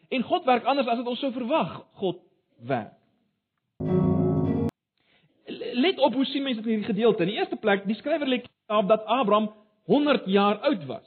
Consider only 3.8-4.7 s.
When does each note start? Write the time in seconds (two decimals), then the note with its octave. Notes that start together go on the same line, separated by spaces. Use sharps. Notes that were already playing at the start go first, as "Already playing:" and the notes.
Already playing: G#1
3.88 F#3
4.03 G#1
4.17 F#2
4.32 C#3
4.47 A#3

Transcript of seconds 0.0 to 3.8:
en God werk anders as wat ons sou verwag God werk.